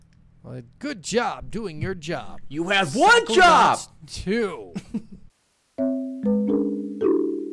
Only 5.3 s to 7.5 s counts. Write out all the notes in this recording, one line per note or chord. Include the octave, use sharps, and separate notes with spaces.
C4 C#5 E5
G#3 B4
C#4 D4 G#4 A#4
D4 E4 F#4 G4 A4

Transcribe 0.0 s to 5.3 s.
Well, good job doing your job. You have one job. Two.